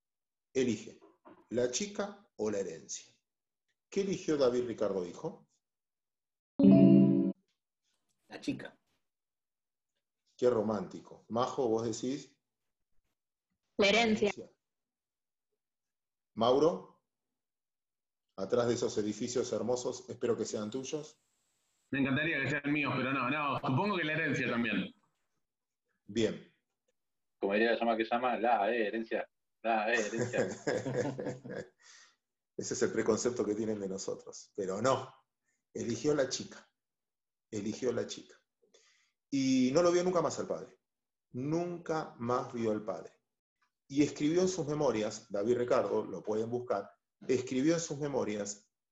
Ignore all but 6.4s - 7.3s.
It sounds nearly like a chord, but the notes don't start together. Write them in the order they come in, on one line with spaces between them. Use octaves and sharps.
C#4 G3 C#3 E4 F#3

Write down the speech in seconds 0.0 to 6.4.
Elige, la chica o la herencia. ¿Qué eligió David Ricardo, hijo?